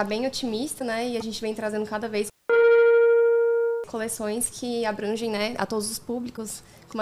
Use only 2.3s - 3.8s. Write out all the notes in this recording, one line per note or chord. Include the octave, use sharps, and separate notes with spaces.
A#4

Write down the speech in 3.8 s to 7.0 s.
coleções que abrangem, né, a todos os públicos, como